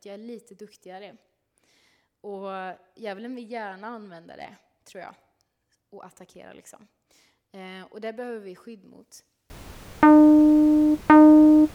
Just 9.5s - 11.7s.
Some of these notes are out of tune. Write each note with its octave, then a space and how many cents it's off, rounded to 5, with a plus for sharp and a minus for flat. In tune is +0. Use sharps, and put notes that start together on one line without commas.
D#4 -45
D#4 -30